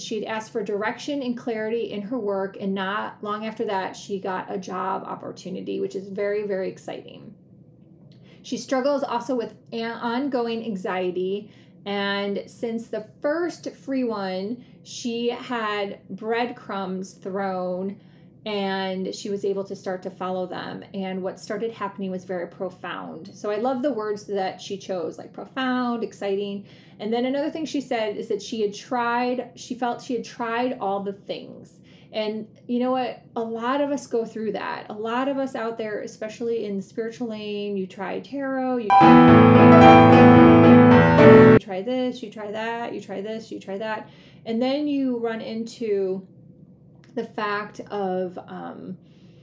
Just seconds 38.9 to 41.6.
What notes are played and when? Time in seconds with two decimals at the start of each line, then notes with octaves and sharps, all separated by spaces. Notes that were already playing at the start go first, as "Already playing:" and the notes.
Already playing: G5 B5
39.01 E3 B3
39.28 A2
39.55 E3 B3
39.72 E5
39.81 A2 G5
40.09 E3 B3
40.36 A2
40.63 E3 B3
40.91 E2
41.18 B2 A3 D4